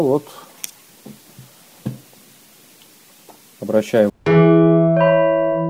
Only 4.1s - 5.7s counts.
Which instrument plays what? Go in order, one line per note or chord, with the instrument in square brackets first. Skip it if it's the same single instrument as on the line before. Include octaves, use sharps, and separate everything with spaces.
[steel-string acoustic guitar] E3 [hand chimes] G#4
[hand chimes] C#5 B5